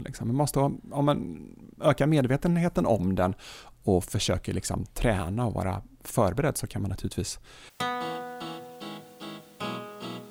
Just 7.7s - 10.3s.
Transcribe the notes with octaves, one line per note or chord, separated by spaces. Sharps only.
B3
E3 A#3 C#4 E4
E3 A#3 C#4 E4
D#3 G#3 C#4 E4
D#3 G#3 C#4 E4
B2 F#3 G#3 A#3 C#4 E4
B2 F#3 A#3 C#4 E4